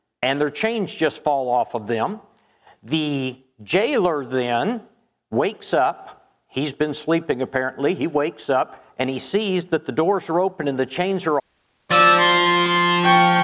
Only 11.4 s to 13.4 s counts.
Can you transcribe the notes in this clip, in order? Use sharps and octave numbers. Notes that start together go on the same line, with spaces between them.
F3 D5 E6
C6
C6
G5 C#6